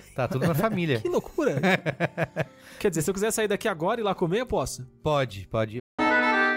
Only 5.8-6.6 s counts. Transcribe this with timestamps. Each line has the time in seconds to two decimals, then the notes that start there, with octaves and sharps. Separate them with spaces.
5.99 B3 D#4 A4
6.10 B4
6.21 A4
6.32 G4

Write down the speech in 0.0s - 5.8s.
Tá tudo na família. Que loucura! Quer dizer, se eu quiser sair daqui agora e ir lá comer, eu posso? Pode, pode.